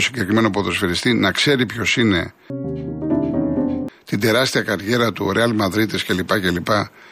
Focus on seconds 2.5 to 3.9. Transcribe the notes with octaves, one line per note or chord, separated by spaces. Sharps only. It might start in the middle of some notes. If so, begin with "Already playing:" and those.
Already playing: C3 C#4
D#2
D#3
D#4
F1 D4 E4
E2 C#4 D#4
E1 C4 D4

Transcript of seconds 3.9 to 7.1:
την τεράστια καριέρα του Ρεάλ Μαδρίτη κλπ. κλπ.